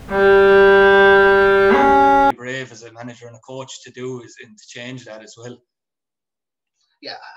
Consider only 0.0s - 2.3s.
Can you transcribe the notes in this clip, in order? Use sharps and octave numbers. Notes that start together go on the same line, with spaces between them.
G3
C#4